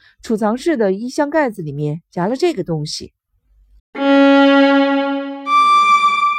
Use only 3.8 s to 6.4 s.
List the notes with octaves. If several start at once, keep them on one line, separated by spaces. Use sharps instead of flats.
C#4
D6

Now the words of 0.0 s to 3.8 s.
储藏室的衣箱盖子里面夹了这个东西。